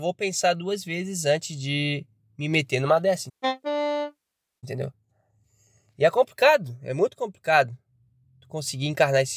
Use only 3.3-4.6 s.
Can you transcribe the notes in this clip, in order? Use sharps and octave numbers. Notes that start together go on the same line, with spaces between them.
C4
D4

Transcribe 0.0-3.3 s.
vou pensar duas vezes antes de me meter numa dessa,